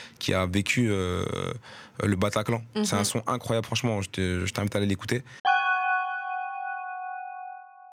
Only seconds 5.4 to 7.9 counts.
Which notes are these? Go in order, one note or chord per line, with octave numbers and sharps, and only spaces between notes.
F#5 G5 C#6 F#6 D#7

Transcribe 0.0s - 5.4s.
qui a vécu euh, le Bataclan. C'est Mhm. un son incroyable, franchement. Je te- je t'invite à aller l'écouter.